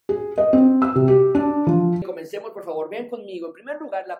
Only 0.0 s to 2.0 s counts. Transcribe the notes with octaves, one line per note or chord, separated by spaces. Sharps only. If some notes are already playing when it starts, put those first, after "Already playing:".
G#4
D#5
C4
E6
C3
G4
D4
F3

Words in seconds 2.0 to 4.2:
comencemos, por favor, vean conmigo. En primer lugar, la